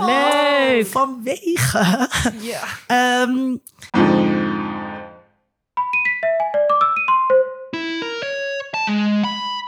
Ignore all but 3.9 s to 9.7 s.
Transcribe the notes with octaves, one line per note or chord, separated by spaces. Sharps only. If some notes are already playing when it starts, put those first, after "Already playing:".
F2 G#2 D3 F3
B5
D#7
B6
E5
G#5
D5
D6
E6
D#7
C6
C5
E4
A#4
C#5
A5
G#3
B5